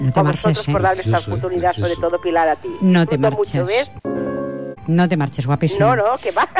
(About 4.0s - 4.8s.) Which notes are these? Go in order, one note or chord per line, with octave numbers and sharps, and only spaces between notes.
C#3 G#3 C4 F4 C#5
C5
C#5
C#5